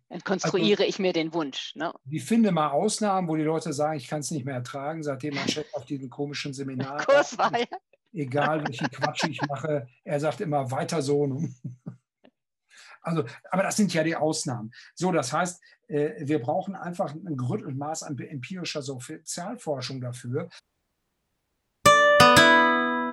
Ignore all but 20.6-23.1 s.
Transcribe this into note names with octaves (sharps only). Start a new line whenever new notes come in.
D5
B3
E4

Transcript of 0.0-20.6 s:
Dann konstruiere also, ich mir den Wunsch. Ne? Ich finde mal Ausnahmen, wo die Leute sagen, ich kann es nicht mehr ertragen, seitdem mein Chef auf diesem komischen Seminar Kurs war. Ja. Egal, welchen Quatsch ich mache, er sagt immer weiter so. Also, aber das sind ja die Ausnahmen. So, das heißt, äh, wir brauchen einfach ein Maß an empirischer Sozialforschung dafür.